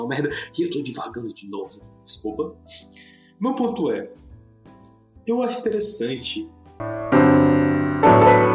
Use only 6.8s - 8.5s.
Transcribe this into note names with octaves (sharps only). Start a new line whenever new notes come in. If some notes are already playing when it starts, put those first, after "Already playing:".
Already playing: A2 D4
G2 D3 F#3 C4
A2 F#3 B3 D4 A4
A4
B4